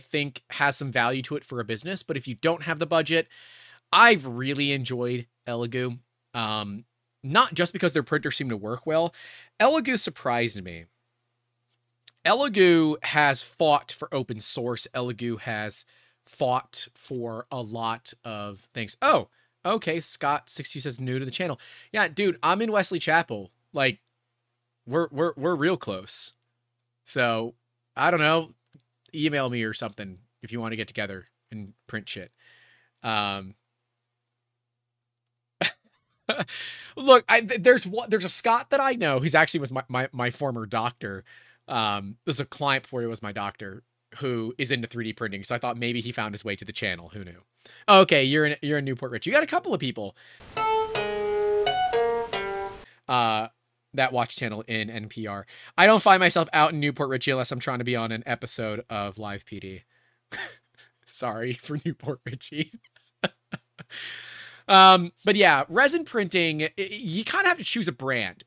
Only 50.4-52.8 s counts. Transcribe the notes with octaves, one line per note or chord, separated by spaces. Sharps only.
A4
G#3
F#5
A#3
G3